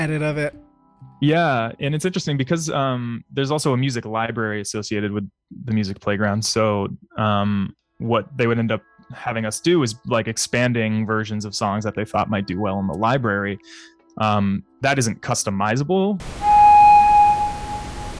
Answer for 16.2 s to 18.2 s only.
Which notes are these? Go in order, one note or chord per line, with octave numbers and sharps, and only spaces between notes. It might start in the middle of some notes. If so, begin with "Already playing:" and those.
G#5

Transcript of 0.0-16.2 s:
edit of it? Yeah, and it's interesting because um, there's also a music library associated with the music playground. So um, what they would end up having us do is like expanding versions of songs that they thought might do well in the library. Um, that isn't customizable.